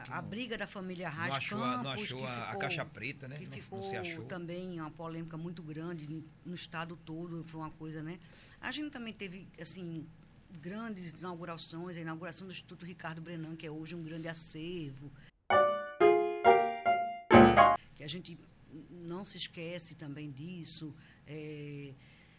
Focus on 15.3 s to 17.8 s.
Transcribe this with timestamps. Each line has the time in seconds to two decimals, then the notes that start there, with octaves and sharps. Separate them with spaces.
15.50 D5 F#5
16.00 F4 G#4
16.44 G4 A#4 F5
16.86 F5
17.31 C#2 A#2 A4
17.57 D#5 F5 F#5 G#5 C6 C#6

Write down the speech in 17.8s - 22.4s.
que a gente não se esquece também disso. É,